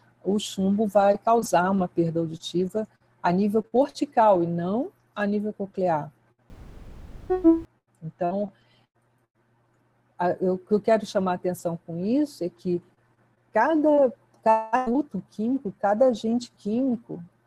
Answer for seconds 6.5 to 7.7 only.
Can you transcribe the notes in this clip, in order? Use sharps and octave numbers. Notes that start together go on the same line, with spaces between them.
F#4
E4